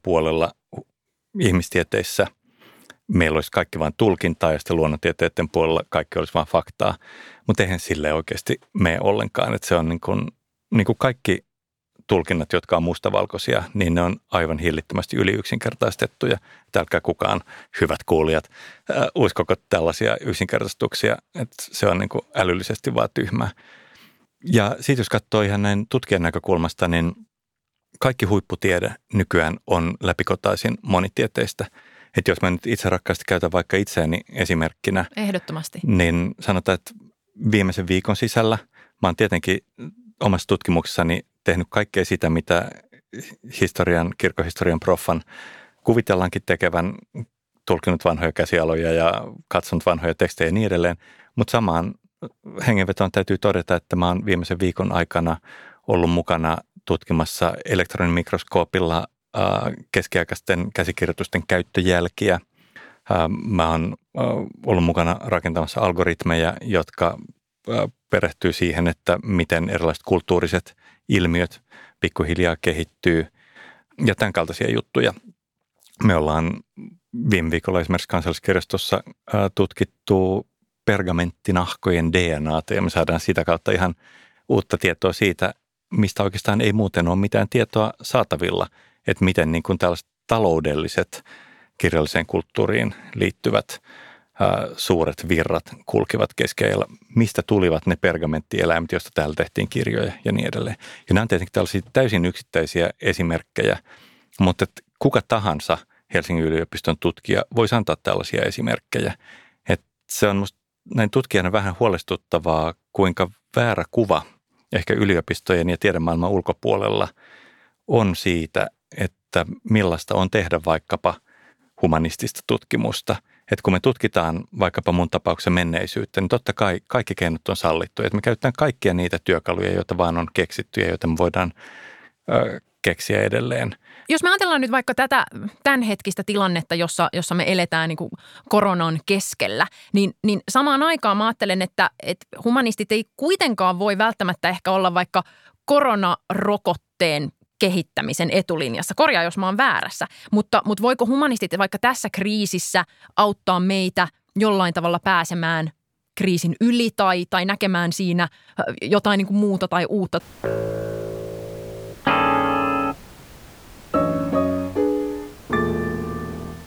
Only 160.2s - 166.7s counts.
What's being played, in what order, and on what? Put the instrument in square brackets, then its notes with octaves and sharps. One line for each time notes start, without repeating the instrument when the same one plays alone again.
[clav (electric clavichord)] A1
[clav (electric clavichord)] G2 D#3 A#3 [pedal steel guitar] C#4 G#4 A4
[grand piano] A1 F#2 D4 C#5 D#5 E6
F#2 C#5 D#5 D#6
D4 G#4 B4
E1 A#2 G#3 A3 D6 A6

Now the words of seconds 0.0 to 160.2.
puolella ihmistieteissä meillä olisi kaikki vain tulkintaa ja sitten luonnontieteiden puolella kaikki olisi vain faktaa. Mutta eihän sille oikeasti mene ollenkaan, että se on niin kuin, niin kuin kaikki tulkinnat, jotka on mustavalkoisia, niin ne on aivan hillittömästi yliyksinkertaistettuja. Tälkää kukaan, hyvät kuulijat, äh, uskoko tällaisia yksinkertaistuksia, että se on niin kuin älyllisesti vaan tyhmää. Ja siitä jos katsoo ihan näin tutkijan näkökulmasta, niin kaikki huipputiede nykyään on läpikotaisin monitieteistä. Että jos mä nyt itse rakkaasti käytän vaikka itseäni esimerkkinä. Ehdottomasti. Niin sanotaan, että viimeisen viikon sisällä mä oon tietenkin omassa tutkimuksessani tehnyt kaikkea sitä, mitä historian, kirkkohistorian proffan kuvitellaankin tekevän, tulkinut vanhoja käsialoja ja katsonut vanhoja tekstejä ja niin edelleen. Mutta samaan hengenvetoon täytyy todeta, että mä oon viimeisen viikon aikana ollut mukana tutkimassa elektronimikroskoopilla keskiaikaisten käsikirjoitusten käyttöjälkiä. Mä oon ollut mukana rakentamassa algoritmeja, jotka perehtyy siihen, että miten erilaiset kulttuuriset ilmiöt pikkuhiljaa kehittyy ja tämän kaltaisia juttuja. Me ollaan viime viikolla esimerkiksi kansalliskirjastossa tutkittu pergamenttinahkojen DNAta ja me saadaan sitä kautta ihan uutta tietoa siitä, mistä oikeastaan ei muuten ole mitään tietoa saatavilla, että miten niin kuin tällaiset taloudelliset kirjalliseen kulttuuriin liittyvät ää, suuret virrat kulkivat keskellä, mistä tulivat ne pergamenttieläimet, joista täällä tehtiin kirjoja ja niin edelleen. Ja nämä on tietenkin tällaisia täysin yksittäisiä esimerkkejä, mutta kuka tahansa Helsingin yliopiston tutkija voisi antaa tällaisia esimerkkejä. Et se on musta näin tutkijana vähän huolestuttavaa, kuinka väärä kuva ehkä yliopistojen ja tiedemaailman ulkopuolella on siitä, että millaista on tehdä vaikkapa humanistista tutkimusta. Että kun me tutkitaan vaikkapa mun tapauksen menneisyyttä, niin totta kai kaikki keinot on sallittu. Että me käytetään kaikkia niitä työkaluja, joita vaan on keksitty ja joita me voidaan keksiä edelleen. Jos me ajatellaan nyt vaikka tätä tämänhetkistä tilannetta, jossa, jossa me eletään niin koronan keskellä, niin, niin samaan aikaan mä ajattelen, että, että humanistit ei kuitenkaan voi välttämättä ehkä olla vaikka koronarokotteen kehittämisen etulinjassa. Korjaa, jos mä oon väärässä, mutta, mutta voiko humanistit vaikka tässä kriisissä auttaa meitä jollain tavalla pääsemään kriisin yli tai, tai näkemään siinä jotain niin kuin muuta tai uutta